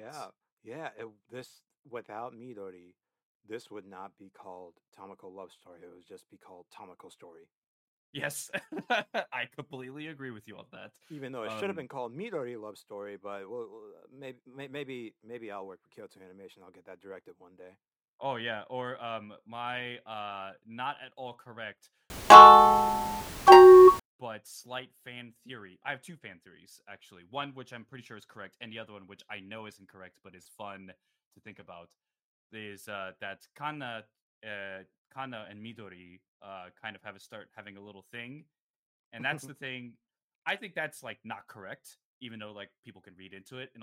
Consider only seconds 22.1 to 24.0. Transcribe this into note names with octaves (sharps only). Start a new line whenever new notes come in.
G#3 F#4 A4
F#4 G5 A#5